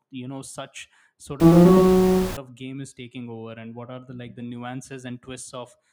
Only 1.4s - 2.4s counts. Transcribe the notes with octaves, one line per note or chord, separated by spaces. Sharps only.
E3
F3
F#3
F#3